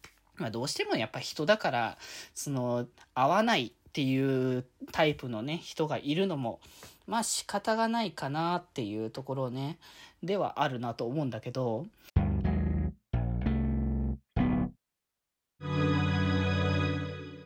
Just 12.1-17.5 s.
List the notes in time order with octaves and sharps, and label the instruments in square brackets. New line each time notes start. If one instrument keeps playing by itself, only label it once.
[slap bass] D2 G2
A#1 D#2 F#3 G#3
A#1
C2 A3
D1 B1 B3
[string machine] F#2 D3 B4 D#6 G#6